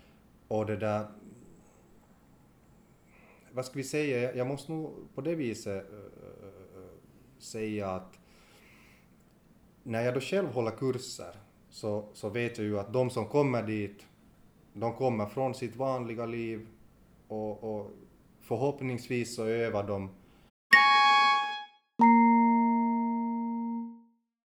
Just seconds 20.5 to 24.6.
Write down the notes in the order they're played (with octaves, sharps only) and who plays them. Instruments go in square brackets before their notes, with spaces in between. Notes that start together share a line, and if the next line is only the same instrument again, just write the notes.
[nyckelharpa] G#5 [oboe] C#6 [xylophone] A#6
[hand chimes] A#3 A#5 C7